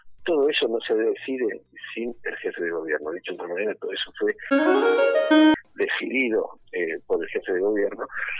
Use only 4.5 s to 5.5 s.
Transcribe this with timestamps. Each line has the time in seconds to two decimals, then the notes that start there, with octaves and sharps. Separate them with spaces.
4.51 C#4
4.59 D#4
4.67 F#4
4.75 G#4
4.83 A#4
4.98 C#5
5.15 D#5
5.31 D#4